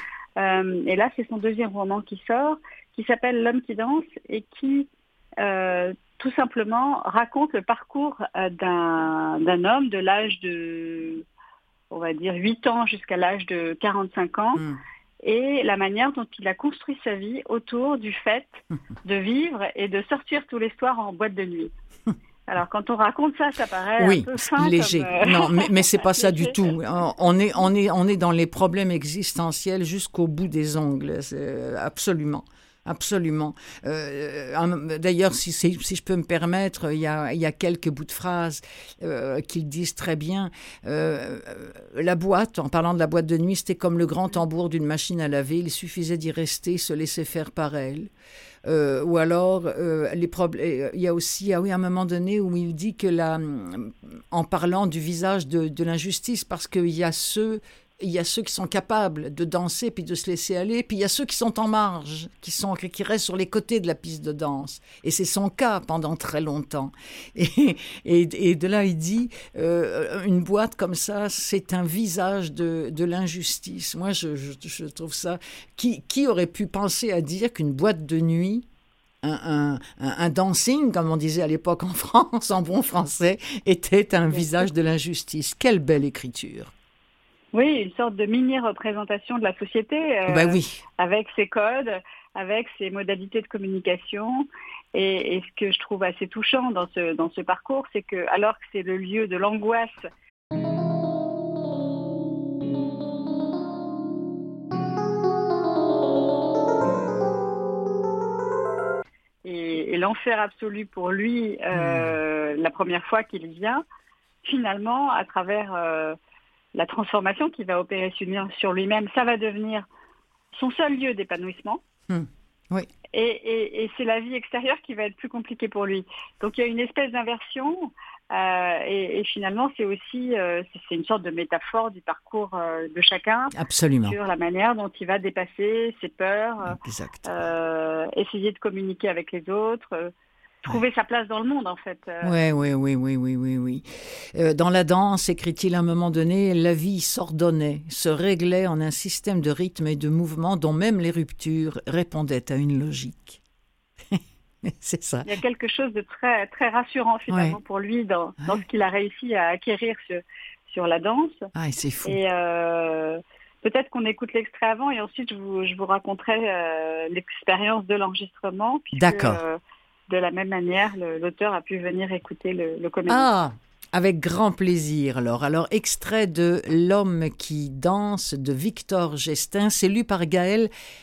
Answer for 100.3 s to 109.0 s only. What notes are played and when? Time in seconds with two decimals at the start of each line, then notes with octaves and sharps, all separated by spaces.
100.51 C3 E3 G#3 D#4
100.64 E4
100.78 F4
100.90 E4
101.03 D#4
101.56 D#4
101.64 D4
101.72 C#4
101.80 D4
102.61 C3 F3 G#3 C#4
102.74 D4
103.01 D4
103.27 D#4
103.40 D#4
103.53 F4
104.71 C3 F3 G#3 F#4
104.97 G#4
105.24 F#4
105.50 F4
105.64 E4
105.76 D#4
105.90 D4
106.03 C#4
106.16 C#4
106.29 D4
106.42 D#4
106.55 A4
106.68 A#4
106.81 A#2 F#3 C5
106.94 B4
107.08 G#4
107.21 G4
107.86 G#4
108.04 A4
108.21 A#4
108.39 B4
108.52 C5
108.65 E5
108.78 F5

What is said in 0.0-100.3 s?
Euh, et là, c'est son deuxième roman qui sort, qui s'appelle L'homme qui danse et qui euh, tout simplement raconte le parcours euh, d'un homme de l'âge de, on va dire, 8 ans jusqu'à l'âge de 45 ans. Hmm. Et la manière dont il a construit sa vie autour du fait de vivre et de sortir tous les soirs en boîte de nuit. Alors quand on raconte ça, ça paraît oui, un peu fin léger. Euh, non, mais, mais c'est pas ça du tout. On est, on est, on est dans les problèmes existentiels jusqu'au bout des ongles, absolument. Absolument. Euh, d'ailleurs, si, si, je peux me permettre, il y a, il y a quelques bouts de phrases euh, qui disent très bien. Euh, la boîte, en parlant de la boîte de nuit, c'était comme le grand tambour d'une machine à laver. Il suffisait d'y rester, se laisser faire par elle. Ou alors, les problèmes. Il y a aussi, ah oui, à un moment donné où il dit que la, en parlant du visage de, de l'injustice, parce qu'il y a ceux il y a ceux qui sont capables de danser puis de se laisser aller, puis il y a ceux qui sont en marge, qui sont qui restent sur les côtés de la piste de danse. Et c'est son cas pendant très longtemps. Et, et, de là, il dit euh, une boîte comme ça, c'est un visage de, de l'injustice. Moi, je, je, trouve ça. Qui, qui aurait pu penser à dire qu'une boîte de nuit un, un, un, dancing, comme on disait à l'époque en France, en bon français, était un visage de l'injustice? Quelle belle écriture. Oui, une sorte de mini-représentation de la société. Euh, bah oui. Avec ses codes, avec ses modalités de communication. Et, ce que je trouve assez touchant dans ce, dans ce parcours, c'est que alors que c'est le lieu de l'angoisse